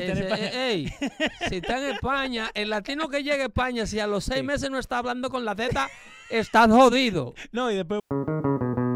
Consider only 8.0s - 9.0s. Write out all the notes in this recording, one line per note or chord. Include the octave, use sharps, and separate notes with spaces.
C#3
D#3
C#3
B2
B2